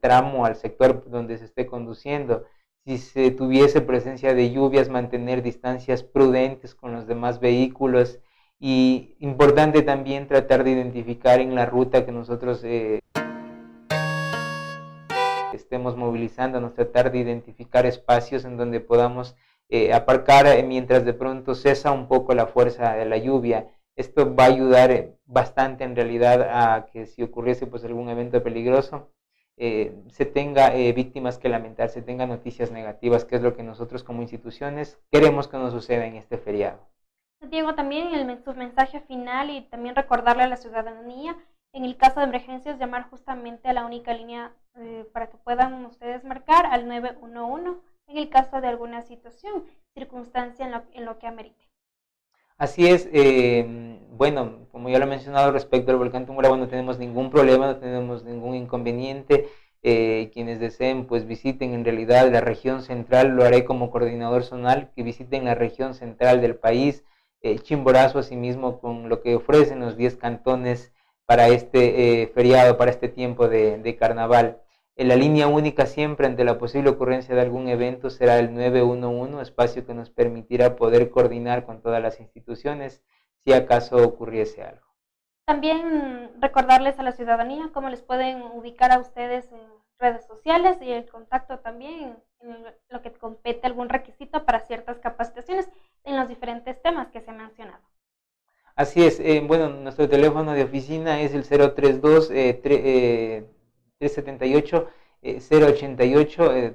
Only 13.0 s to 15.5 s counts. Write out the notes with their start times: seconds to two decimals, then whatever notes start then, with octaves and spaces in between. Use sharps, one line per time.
13.15 A#3 D#4 F4
13.90 D#3 D#4 C#5
14.33 A#3
15.10 G4 A#4 B4